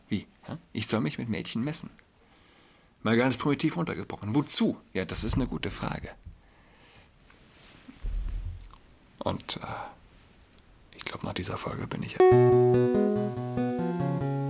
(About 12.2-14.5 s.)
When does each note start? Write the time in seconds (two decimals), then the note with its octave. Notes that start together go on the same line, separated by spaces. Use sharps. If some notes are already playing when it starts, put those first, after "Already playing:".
Already playing: F#4
12.32 B2
12.52 B2
12.74 B3
12.95 G#3
13.16 B2
13.37 B2
13.57 B3
13.79 F3
14.00 C#3
14.21 C#3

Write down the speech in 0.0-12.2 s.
Wie? Ich soll mich mit Mädchen messen. Mal ganz primitiv runtergebrochen. Wozu? Ja, das ist eine gute Frage. Und äh, ich glaube, nach dieser Folge bin ich